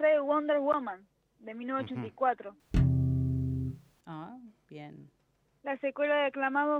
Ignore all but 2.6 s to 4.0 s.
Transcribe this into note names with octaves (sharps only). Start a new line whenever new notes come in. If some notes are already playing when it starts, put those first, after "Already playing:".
E2 C3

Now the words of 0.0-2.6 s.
trae Wonder Woman, de 1984.